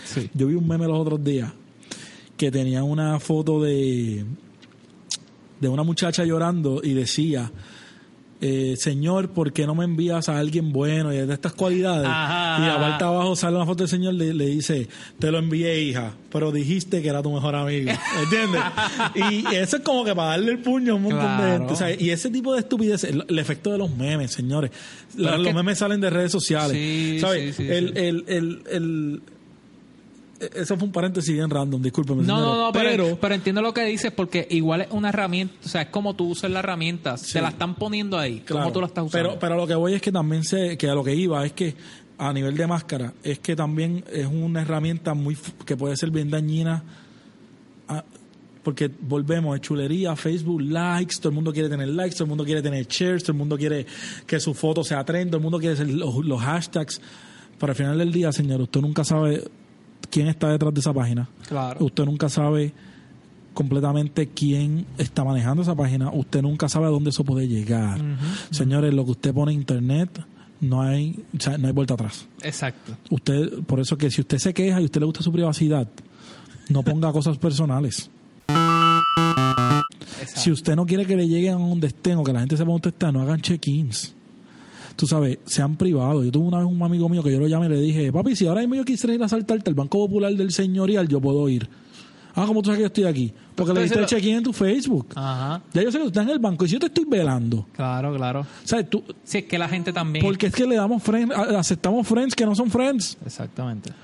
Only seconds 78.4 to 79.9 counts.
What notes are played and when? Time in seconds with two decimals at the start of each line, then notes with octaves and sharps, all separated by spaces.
78.49 D3
78.55 E3 E6
78.68 D6
78.82 E6
79.17 E3
79.37 C3
79.58 B2
79.70 D3